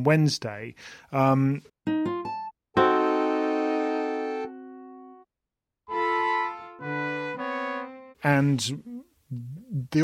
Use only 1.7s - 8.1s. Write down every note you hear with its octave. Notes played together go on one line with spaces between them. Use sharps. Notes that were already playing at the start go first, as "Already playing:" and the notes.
D#4
F4
A5
C4 D#4 F#4 A4 G5 A5
F4 A4 B5
D3 B4
B3 C4 C#5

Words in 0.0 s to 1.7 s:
Wednesday. Um,